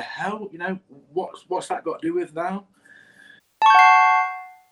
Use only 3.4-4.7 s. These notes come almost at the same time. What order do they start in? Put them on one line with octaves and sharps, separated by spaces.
A5 C#6 G6 F#5 C7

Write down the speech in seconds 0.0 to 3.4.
hell? You know, what's what's that got to do with now?"